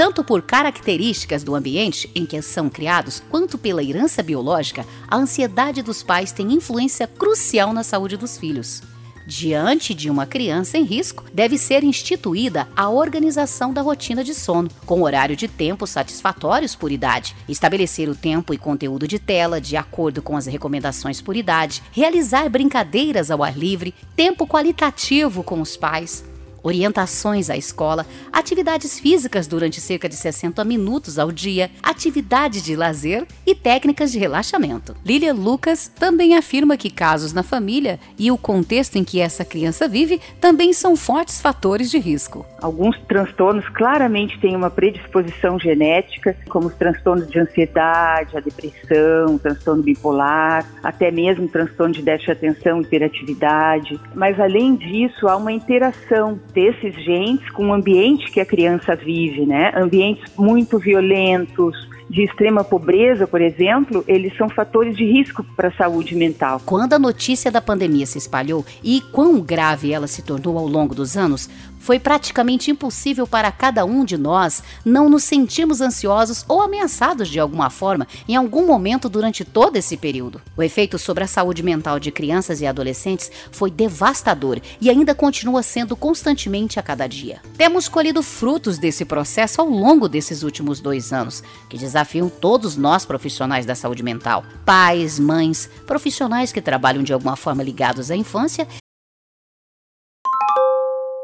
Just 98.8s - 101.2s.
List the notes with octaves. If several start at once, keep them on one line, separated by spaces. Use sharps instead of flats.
C6
E6
G#5
D6
C5